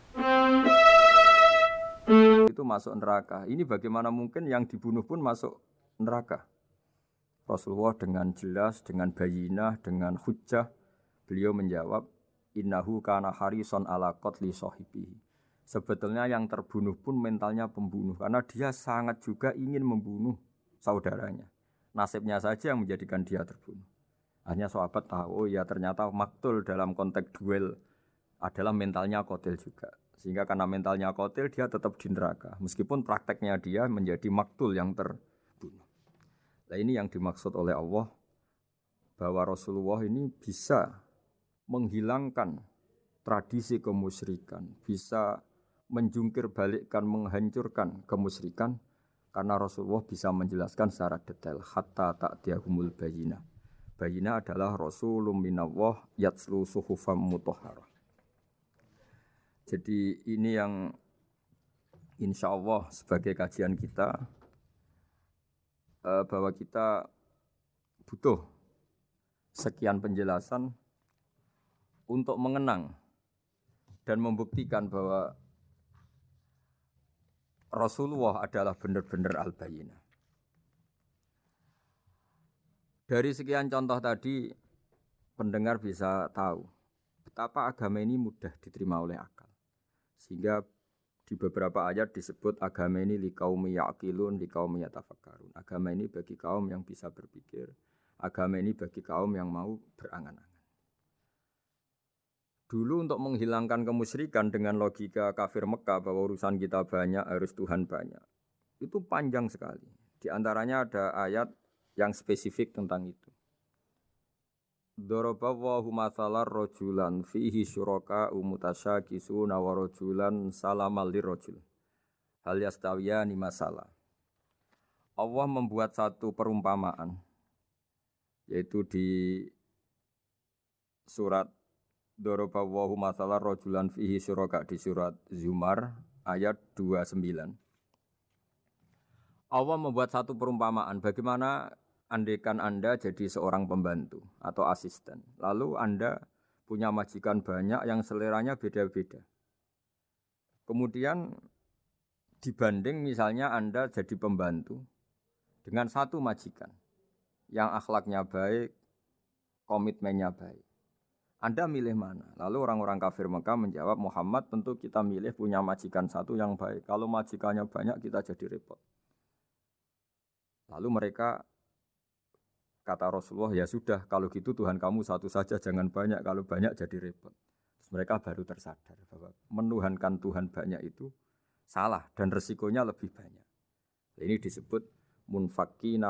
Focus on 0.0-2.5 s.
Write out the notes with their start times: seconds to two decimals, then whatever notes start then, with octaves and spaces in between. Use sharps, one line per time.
0.18 C4
0.68 E5
2.09 A3